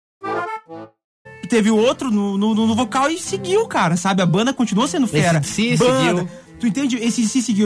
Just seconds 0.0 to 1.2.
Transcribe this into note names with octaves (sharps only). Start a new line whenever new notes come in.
A2 E3 G4
F4
A4
A2 E3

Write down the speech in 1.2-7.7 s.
teve o outro no, no, no vocal e seguiu, cara, sabe? A banda continuou sendo fera. AC/DC Banda. seguiu. Tu entende? Esse se seguiu.